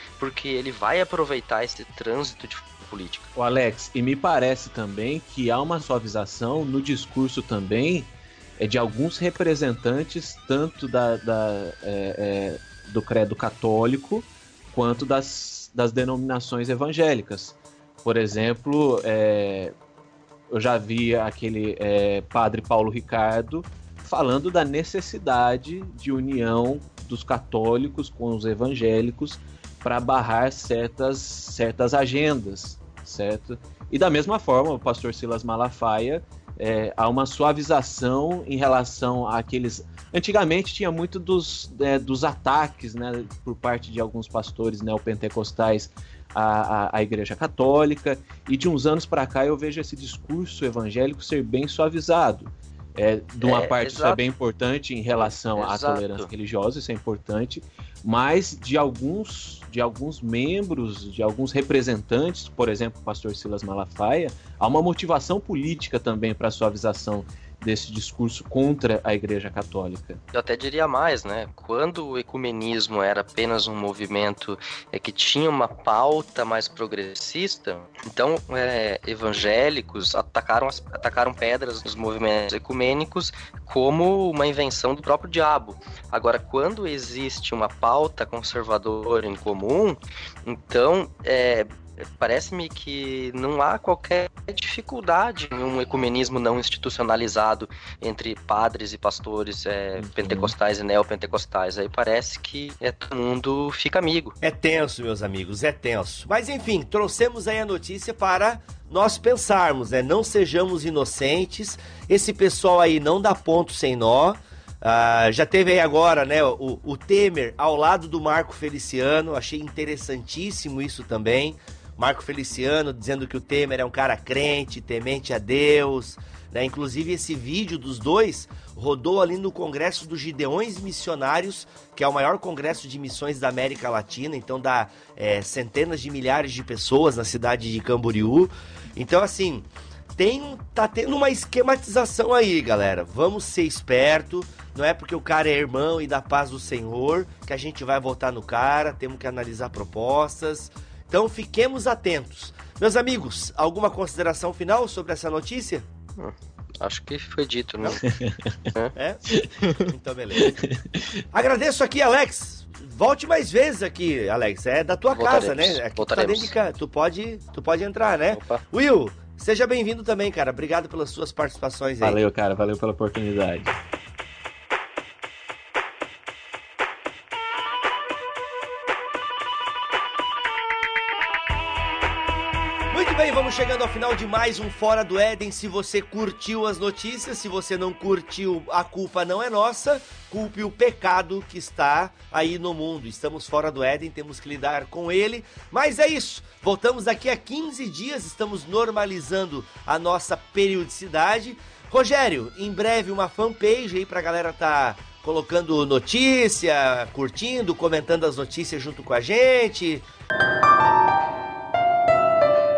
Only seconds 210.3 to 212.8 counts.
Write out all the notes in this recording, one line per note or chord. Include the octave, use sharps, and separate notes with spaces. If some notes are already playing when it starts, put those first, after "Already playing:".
Already playing: G6 A6
G6
D6
A5
A#5
G5
F5
E5
D5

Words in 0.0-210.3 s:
porque ele vai aproveitar esse trânsito de política. O Alex, e me parece também que há uma suavização no discurso também é de alguns representantes, tanto da, da é, é, do credo católico quanto das, das denominações evangélicas. Por exemplo, é, eu já vi aquele é, padre Paulo Ricardo falando da necessidade de união dos católicos com os evangélicos para barrar certas, certas agendas, certo? E da mesma forma, o pastor Silas Malafaia, é, há uma suavização em relação àqueles. Antigamente tinha muito dos, é, dos ataques né, por parte de alguns pastores neopentecostais à, à, à Igreja Católica, e de uns anos para cá eu vejo esse discurso evangélico ser bem suavizado. É, de uma é, parte exato. isso é bem importante em relação exato. à tolerância religiosa, isso é importante, mas de alguns de alguns membros, de alguns representantes, por exemplo, o pastor Silas Malafaia, há uma motivação política também para a suavização desse discurso contra a Igreja Católica. Eu até diria mais, né? Quando o ecumenismo era apenas um movimento é, que tinha uma pauta mais progressista, então é, evangélicos atacaram, atacaram pedras nos movimentos ecumênicos como uma invenção do próprio diabo. Agora, quando existe uma pauta conservadora em comum, então é, Parece-me que não há qualquer dificuldade em um ecumenismo não institucionalizado entre padres e pastores é, pentecostais e neopentecostais. Aí parece que é, todo mundo fica amigo. É tenso, meus amigos, é tenso. Mas enfim, trouxemos aí a notícia para nós pensarmos, né? Não sejamos inocentes. Esse pessoal aí não dá ponto sem nó. Ah, já teve aí agora, né, o, o Temer ao lado do Marco Feliciano. Achei interessantíssimo isso também. Marco Feliciano dizendo que o Temer é um cara crente, temente a Deus. Né? Inclusive, esse vídeo dos dois rodou ali no Congresso dos Gideões Missionários, que é o maior congresso de missões da América Latina, então dá é, centenas de milhares de pessoas na cidade de Camboriú. Então, assim, tem tá tendo uma esquematização aí, galera. Vamos ser esperto. Não é porque o cara é irmão e da paz do Senhor que a gente vai votar no cara. Temos que analisar propostas. Então fiquemos atentos. Meus amigos, alguma consideração final sobre essa notícia? Hum, acho que foi dito, né? é? Então, beleza. Agradeço aqui, Alex. Volte mais vezes aqui, Alex. É da tua Voltaremos, casa, né? Aqui tu tá voltaremos. dentro de casa. Tu pode, tu pode entrar, né? Opa. Will, seja bem-vindo também, cara. Obrigado pelas suas participações aí. Valeu, cara, valeu pela oportunidade. Chegando ao final de mais um Fora do Éden. Se você curtiu as notícias, se você não curtiu, a culpa não é nossa. Culpe o pecado que está aí no mundo. Estamos fora do Éden, temos que lidar com ele. Mas é isso. Voltamos daqui a 15 dias, estamos normalizando a nossa periodicidade. Rogério, em breve uma fanpage aí pra galera tá colocando notícia, curtindo, comentando as notícias junto com a gente.